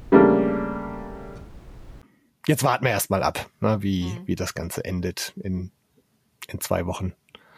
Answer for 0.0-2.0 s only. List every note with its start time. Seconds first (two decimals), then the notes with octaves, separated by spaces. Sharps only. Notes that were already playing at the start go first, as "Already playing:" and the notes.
0.12 C#3 G3 A3 A#3 D4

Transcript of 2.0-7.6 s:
jetzt warten wir erstmal ab, ne, wie, mhm. wie das Ganze endet in, in zwei Wochen.